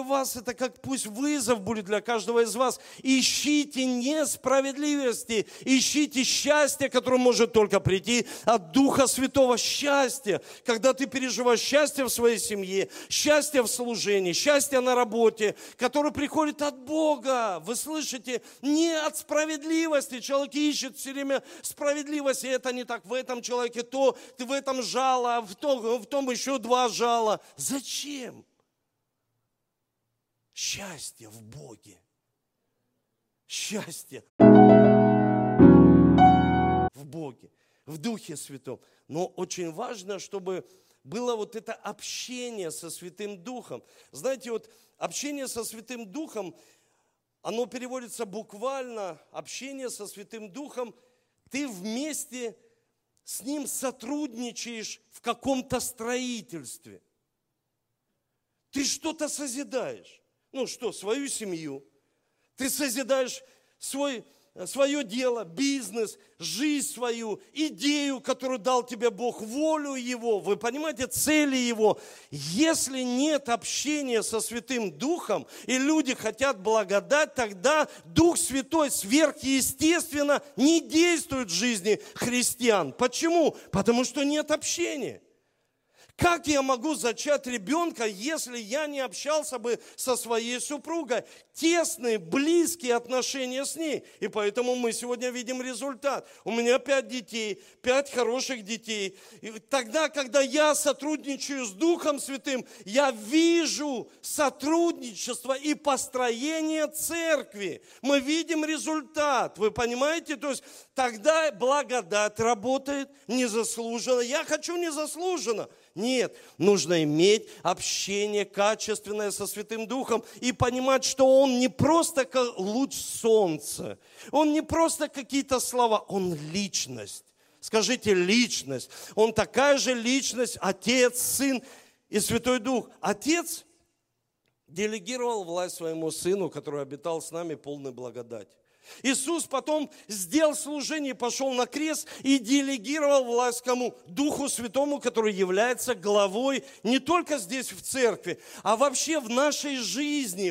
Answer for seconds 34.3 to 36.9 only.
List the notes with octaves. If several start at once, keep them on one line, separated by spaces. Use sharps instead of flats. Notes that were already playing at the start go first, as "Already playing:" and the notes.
B2 G#3 D#4 E5
F#5
E5
E5
E2 B2 F#3 C#4
F#5